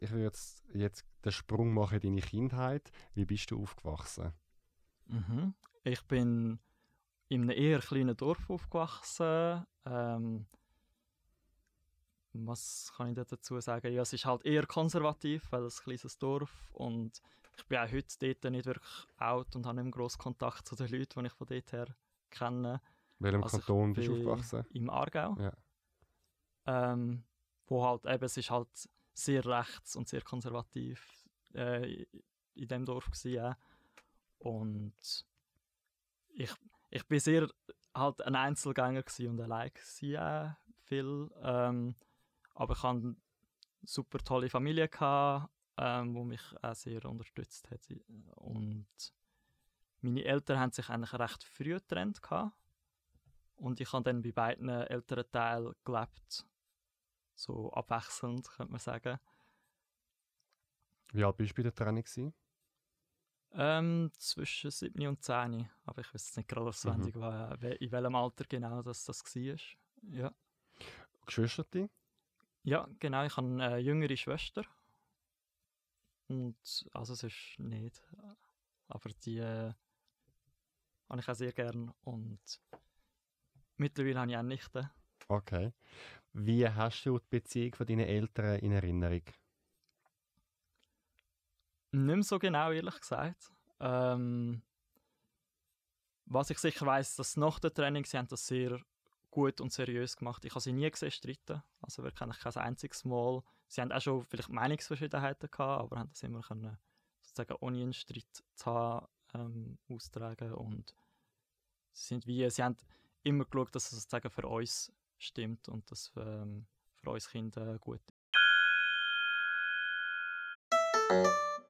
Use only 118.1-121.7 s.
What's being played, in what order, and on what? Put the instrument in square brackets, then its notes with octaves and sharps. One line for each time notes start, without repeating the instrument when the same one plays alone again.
[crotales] F6 F#6 G#6 D#7 G7
[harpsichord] E5
A4
F#2
D5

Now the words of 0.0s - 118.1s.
Ich würde jetzt, jetzt den Sprung machen in deine Kindheit. Wie bist du aufgewachsen? Mhm. Ich bin in einem eher kleinen Dorf aufgewachsen. Ähm, was kann ich dazu sagen? Ja, es ist halt eher konservativ, weil es ein kleines Dorf und ich bin auch heute dort nicht wirklich out und habe nicht mehr grossen Kontakt zu den Leuten, die ich von dort her kenne. In welchem also Kanton bist du aufgewachsen? Im Aargau. Ja. Ähm, wo halt eben, es ist halt sehr rechts und sehr konservativ äh, in dem Dorf gewesen, ja. Und ich, ich bin sehr halt ein Einzelgänger und allein gewesen, äh, viel. Ähm, aber ich hatte eine super tolle Familie, gehabt, ähm, die mich auch sehr unterstützt hat. Und meine Eltern haben sich eigentlich recht früh getrennt. Gehabt. Und ich habe dann bei beiden älteren Teilen gelebt. So abwechselnd, könnte man sagen. Wie alt bist du bei der Trennung? Ähm, zwischen 7 und 10. Aber ich weiß nicht gerade auswendig, mhm. in welchem Alter genau das, das war. Ja. Geschwister? Ja, genau. Ich habe eine jüngere Schwester. Und also es ist nicht. Aber die äh, habe ich auch sehr gern. Und mittlerweile habe ich auch Nichten. Okay. Wie hast du die Beziehung von deinen Eltern in Erinnerung? Nicht mehr so genau, ehrlich gesagt. Ähm, was ich sicher weiß, dass nach dem Training sie haben das sehr gut und seriös gemacht. Ich habe sie nie gesehen streiten, also wirklich kein einziges Mal. Sie haben auch schon vielleicht Meinungsverschiedenheiten gehabt, aber haben das immer können, sozusagen ohne einen Streit zu haben, ähm, austragen und sie sind wie, sie haben immer geschaut, dass es sozusagen für uns stimmt und dass ähm, für uns Kinder gut